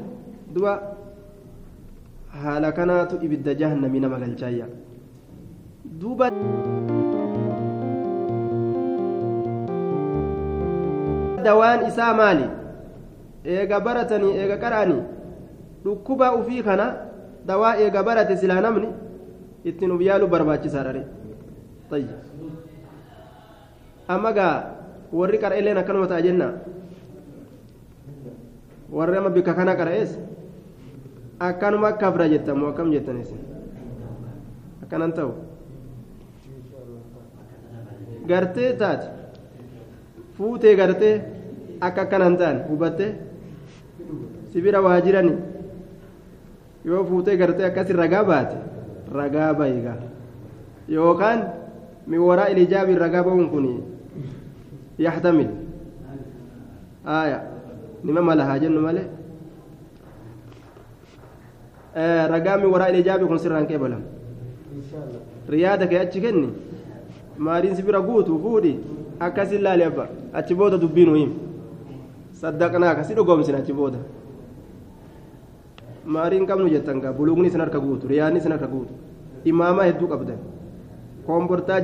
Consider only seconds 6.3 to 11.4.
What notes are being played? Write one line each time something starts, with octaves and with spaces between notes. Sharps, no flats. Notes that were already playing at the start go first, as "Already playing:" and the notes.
Already playing: G#3 G4
A#2
A#2
D4 F4
G#3
D#4
A#2
F4
A#2
C4
G3
A#2
A#2
C4
G3
A#2
A#2
F3 G4
D3
D2
D2
F3
D3
D2